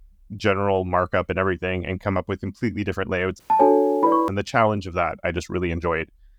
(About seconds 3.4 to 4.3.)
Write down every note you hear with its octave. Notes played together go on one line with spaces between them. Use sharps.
A5
D4 F#4 A4 C#5 G#5
E4 B4 D5 B5
C#6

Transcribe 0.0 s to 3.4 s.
general markup and everything and come up with completely different layouts.